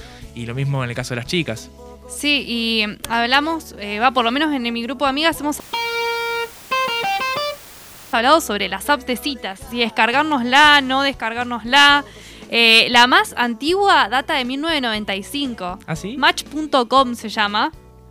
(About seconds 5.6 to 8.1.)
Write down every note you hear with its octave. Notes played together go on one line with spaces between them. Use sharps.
A#4
C5
A#4
G4
C5
D5